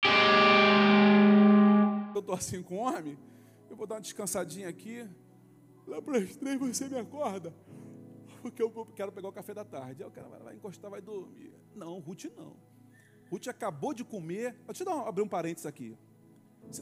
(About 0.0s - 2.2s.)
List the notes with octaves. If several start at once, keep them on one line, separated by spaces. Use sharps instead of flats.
G#3 G4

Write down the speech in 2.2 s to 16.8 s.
eu tô assim com homem, eu vou dar uma descansadinha aqui. Lá para as três você me acorda, porque eu quero pegar o café da tarde. Aí o cara vai encostar, vai dormir. Não, Ruth não. Ruth acabou de comer. Deixa eu dar, abrir um parênteses aqui. Você